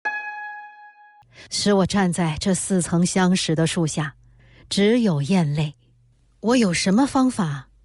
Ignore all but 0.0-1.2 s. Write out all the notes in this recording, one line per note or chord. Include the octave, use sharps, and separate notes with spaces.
G#5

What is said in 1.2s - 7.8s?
使我站在这似曾相识的树下，只有咽泪。我有什么方法